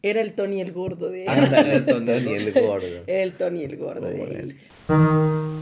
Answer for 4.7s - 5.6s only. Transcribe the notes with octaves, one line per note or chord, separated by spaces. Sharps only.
D#3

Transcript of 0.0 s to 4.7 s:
Era el Tony el gordo de Ándale, Tony Tony el gordo. El Tony el gordo de ahí.